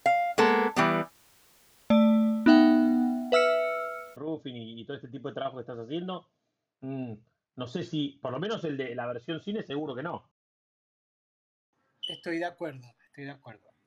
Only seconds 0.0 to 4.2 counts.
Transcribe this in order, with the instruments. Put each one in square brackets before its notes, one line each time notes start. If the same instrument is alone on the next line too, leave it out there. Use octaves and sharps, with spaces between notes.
[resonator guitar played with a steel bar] F5
G#3 A#3 B3 A4
E3 G3 B3
[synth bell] A3 D5
B3 D#4 E5 F#5 G5
B4 E5 E6 F6 C#7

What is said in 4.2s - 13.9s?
roofing y, todo este tipo de trabajo que estás haciendo, mm, no sé si, por lo menos el de la versión cine, seguro que no. Estoy de acuerdo, estoy de acuerdo.